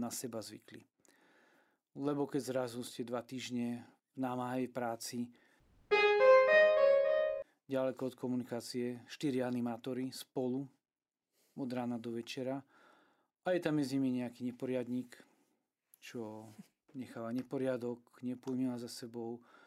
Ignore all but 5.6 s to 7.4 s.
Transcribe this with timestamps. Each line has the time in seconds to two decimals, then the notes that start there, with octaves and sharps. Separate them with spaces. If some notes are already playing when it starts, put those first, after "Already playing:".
5.92 G#4
6.20 C5
6.48 D#5
6.77 C#5
7.05 D#5